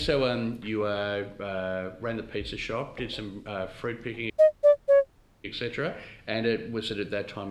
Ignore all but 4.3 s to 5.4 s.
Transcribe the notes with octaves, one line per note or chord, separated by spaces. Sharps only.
D#5
D5
C#5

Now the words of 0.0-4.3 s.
so um, you uh, uh, ran the pizza shop, did some uh, fruit picking,